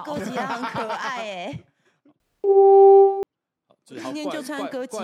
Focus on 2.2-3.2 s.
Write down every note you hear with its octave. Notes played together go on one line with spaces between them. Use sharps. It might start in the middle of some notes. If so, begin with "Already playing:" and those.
G4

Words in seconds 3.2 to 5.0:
今天就穿哥吉拉。